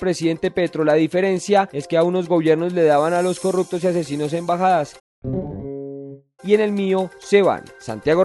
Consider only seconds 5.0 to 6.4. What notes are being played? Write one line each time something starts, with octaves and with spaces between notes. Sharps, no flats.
C3
F#3
D3
G2
C#3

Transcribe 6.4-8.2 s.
y en el mío se van. Santiago